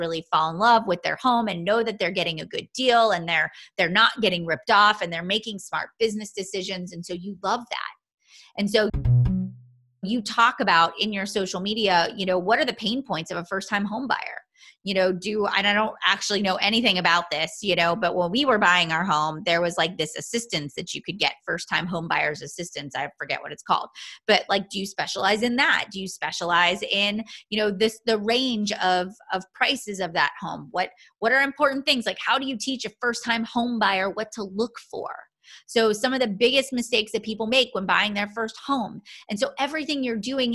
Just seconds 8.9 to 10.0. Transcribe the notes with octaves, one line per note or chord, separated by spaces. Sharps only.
C#3
B2
F#3